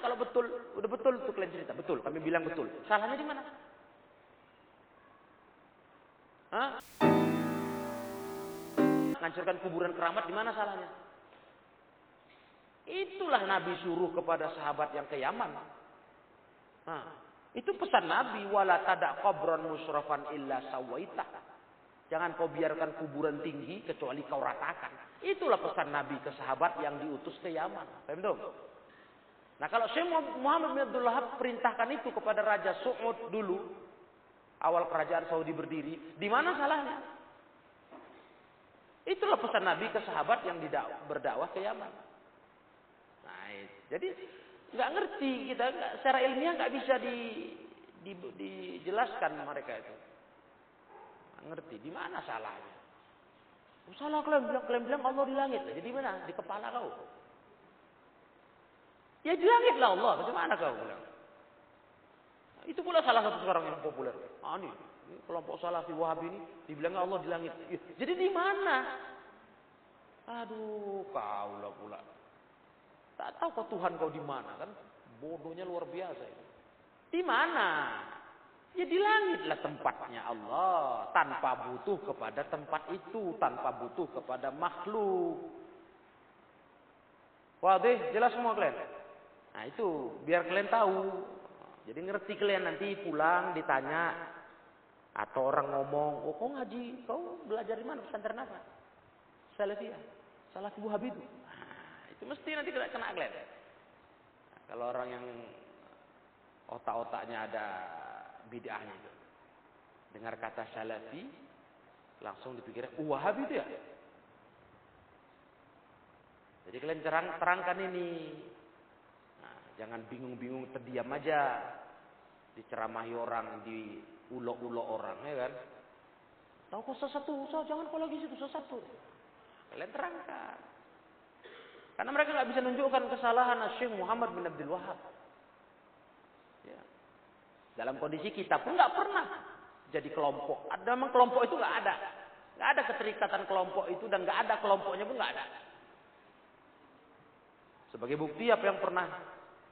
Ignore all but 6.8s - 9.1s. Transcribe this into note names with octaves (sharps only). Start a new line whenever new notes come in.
A2 E3 G3 B3 D#4 A5
D#3 G3 C4